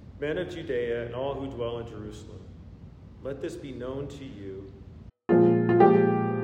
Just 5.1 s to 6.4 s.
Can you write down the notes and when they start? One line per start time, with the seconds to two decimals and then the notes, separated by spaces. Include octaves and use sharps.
5.29 A#2 F3 G#3 F4
5.69 F4
5.80 A#2 F3 G#3 G4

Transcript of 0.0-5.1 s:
Men of Judea and all who dwell in Jerusalem, let this be known to you,